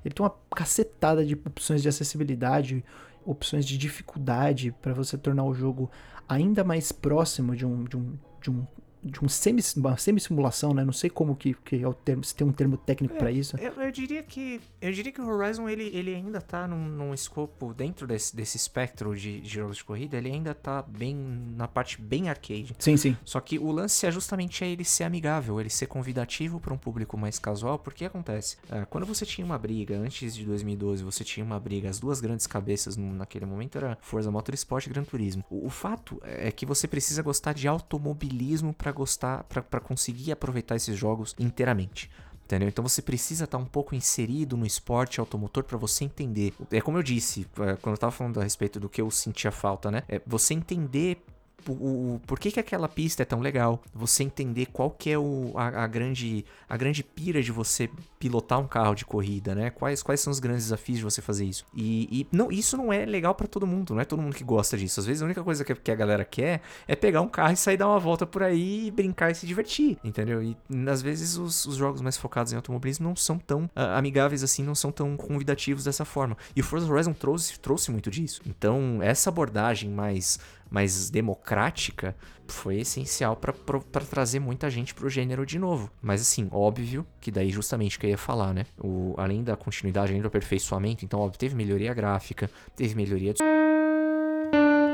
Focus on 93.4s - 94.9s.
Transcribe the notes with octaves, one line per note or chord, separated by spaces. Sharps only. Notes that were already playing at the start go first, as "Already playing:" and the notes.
Already playing: D#4
D4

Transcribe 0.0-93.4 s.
Ele tem uma cacetada de opções de acessibilidade, opções de dificuldade para você tornar o jogo ainda mais próximo de um, de um, de um de um semi, uma semi-simulação, né? Não sei como que, que é o termo, se tem um termo técnico é, para isso. Eu, eu, diria que eu diria que o Horizon ele, ele ainda tá num, num escopo dentro desse, desse espectro de, de, jogos de corrida, ele ainda tá bem na parte bem arcade. Sim, sim. Só que o lance é justamente ele ser amigável, ele ser convidativo para um público mais casual, porque acontece, uh, quando você tinha uma briga antes de 2012, você tinha uma briga, as duas grandes cabeças no, naquele momento era Forza Motorsport e Gran Turismo. O, o fato é que você precisa gostar de automobilismo para gostar, para conseguir aproveitar esses jogos inteiramente. Entendeu? Então você precisa estar um pouco inserido no esporte automotor para você entender. É como eu disse, é, quando eu estava falando a respeito do que eu sentia falta, né? É você entender o, o, por que, que aquela pista é tão legal, você entender qual que é o, a, a, grande, a grande pira de você pilotar um carro de corrida, né? Quais, quais são os grandes desafios de você fazer isso? E, e não, isso não é legal para todo mundo, não é todo mundo que gosta disso. Às vezes a única coisa que, que a galera quer é pegar um carro e sair dar uma volta por aí e brincar e se divertir, entendeu? E às vezes os, os jogos mais focados em automobilismo não são tão uh, amigáveis assim, não são tão convidativos dessa forma. E o Forza Horizon trouxe, trouxe muito disso. Então, essa abordagem mais mais democrática foi essencial para trazer muita gente pro gênero de novo. Mas assim, óbvio que daí justamente que eu ia falar, né? O, além da continuidade, além do aperfeiçoamento, então óbvio, teve melhoria gráfica, teve melhoria de